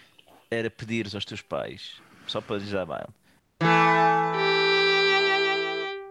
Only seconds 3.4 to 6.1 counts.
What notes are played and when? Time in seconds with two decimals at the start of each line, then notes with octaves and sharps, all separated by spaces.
3.61 E3 A3
4.36 G4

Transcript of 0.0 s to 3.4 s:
Era pedires aos teus pais, só para lhes dar baile,